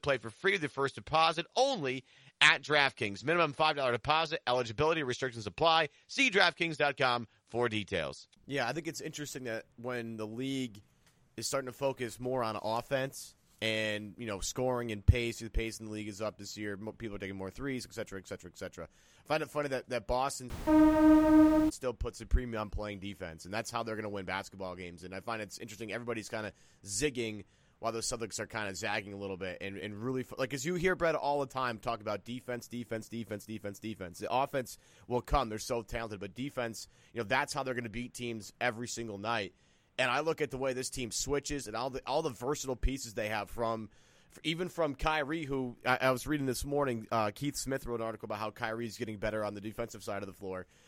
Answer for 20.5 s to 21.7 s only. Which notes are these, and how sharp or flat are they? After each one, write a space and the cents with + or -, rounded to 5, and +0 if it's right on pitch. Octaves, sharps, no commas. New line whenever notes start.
D#4 -5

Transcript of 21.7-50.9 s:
still puts a premium on playing defense, and that's how they're going to win basketball games. And I find it's interesting. Everybody's kind of zigging– while the Celtics are kind of zagging a little bit and, and really like as you hear Brett all the time talk about defense, defense, defense, defense, defense. The offense will come; they're so talented, but defense, you know, that's how they're going to beat teams every single night. And I look at the way this team switches and all the all the versatile pieces they have from. Even from Kyrie, who I, I was reading this morning, uh, Keith Smith wrote an article about how Kyrie's getting better on the defensive side of the floor